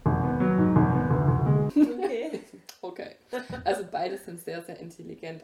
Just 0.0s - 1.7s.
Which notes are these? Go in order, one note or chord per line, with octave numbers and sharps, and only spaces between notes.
G#1
B3
F#3
G#2
G#1
B3
D2
D2
G#3